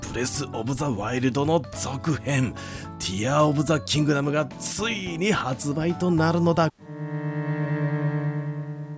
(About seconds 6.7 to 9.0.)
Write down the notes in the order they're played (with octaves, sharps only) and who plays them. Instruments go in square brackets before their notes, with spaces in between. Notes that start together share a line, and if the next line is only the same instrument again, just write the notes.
[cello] D3 D#3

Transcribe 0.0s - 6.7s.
レス・オブ・ザ・ワイルドの続編。ティア・オブ・ザ・キングダムがついに発売となるのだ。